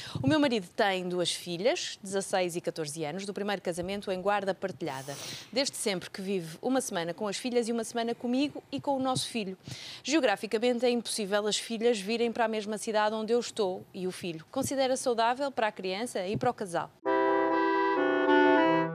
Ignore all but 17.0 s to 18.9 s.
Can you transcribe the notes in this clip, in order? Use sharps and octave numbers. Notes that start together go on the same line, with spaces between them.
C3 E4 G4
E3
E3 E4 G4
E3
C3 D4 F#4
C3
D4 F#4
C3
E4
E3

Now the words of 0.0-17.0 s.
O meu marido tem duas filhas, 16 e 14 anos, do primeiro casamento em guarda partilhada. Desde sempre que vive uma semana com as filhas e uma semana comigo e com o nosso filho. Geograficamente é impossível as filhas virem para a mesma cidade onde eu estou e o filho. Considera saudável para a criança e para o casal?